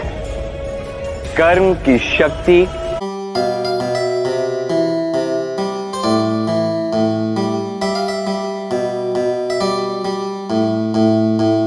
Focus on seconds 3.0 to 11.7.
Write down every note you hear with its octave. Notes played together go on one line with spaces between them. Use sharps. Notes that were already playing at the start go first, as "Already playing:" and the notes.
Already playing: G3
B2 F5
F5
B2
E5
C3
E3
C3
G3
C5
A2 D5
E3
A2
G3
G3 E5
F5
E5
G3
B2
B2
E5
G3 D5
G3
A2
A2
A2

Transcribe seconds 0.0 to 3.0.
है। कर्म की शक्ति